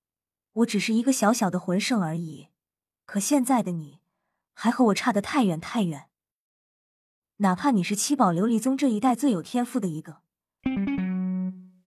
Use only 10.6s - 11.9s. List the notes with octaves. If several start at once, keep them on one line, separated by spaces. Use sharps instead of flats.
C4
G3
C#4
F#3